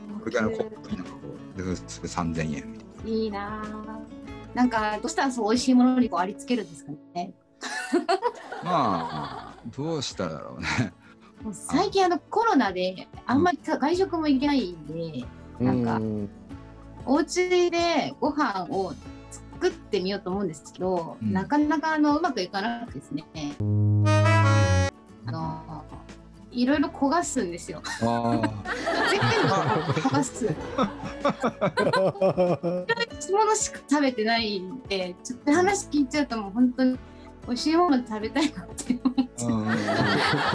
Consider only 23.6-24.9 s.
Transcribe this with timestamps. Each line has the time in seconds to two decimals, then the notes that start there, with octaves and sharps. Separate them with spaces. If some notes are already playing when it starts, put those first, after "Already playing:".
Already playing: G#2
24.05 D#4
24.25 E4
24.43 C#4
24.62 F#2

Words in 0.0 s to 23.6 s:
れくらいのコップになんかこ うでそれ3000円。みたいないいなぁ。なんか、どうしたらそう美味しいものにこうありつけるんですかね？まあどうしただろうね。もう最近あのコロナであんまり外食も行けないんで、なんかうん。お家でご飯を作ってみようと思うんですけど、うんなかなかあのうまくいかなくてですね、